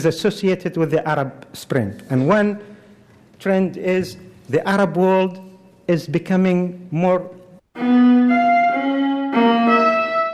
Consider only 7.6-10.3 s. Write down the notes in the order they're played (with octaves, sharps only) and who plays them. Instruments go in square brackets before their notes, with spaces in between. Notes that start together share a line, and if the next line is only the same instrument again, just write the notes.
[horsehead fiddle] B3
F5
C#4
A#3
E5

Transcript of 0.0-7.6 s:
is associated with the Arab Spring. And one trend is the Arab world is becoming more